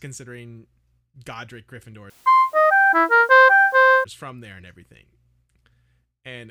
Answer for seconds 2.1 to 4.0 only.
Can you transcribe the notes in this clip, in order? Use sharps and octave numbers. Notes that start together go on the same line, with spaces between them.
C6
D#5
G5
E4
A#4
C5
G5
C5